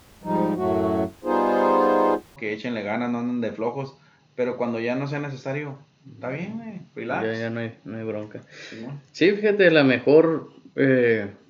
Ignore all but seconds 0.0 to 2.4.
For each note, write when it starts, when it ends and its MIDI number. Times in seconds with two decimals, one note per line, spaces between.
0.24 0.54 44
0.24 0.54 53
0.24 0.54 55
0.24 0.54 63
0.56 1.04 42
0.56 1.04 45
0.56 1.04 54
0.56 1.04 57
0.56 1.04 66
1.24 2.14 55
1.24 2.14 59
1.24 2.14 63
1.24 2.14 65
1.24 2.14 68
1.24 2.14 72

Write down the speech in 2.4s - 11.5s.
Que échenle ganas, no anden de flojos, pero cuando ya no sea necesario, está bien, güey, relax. Ya, ya no hay, no hay bronca. Simón. Sí, fíjate, la mejor, eh,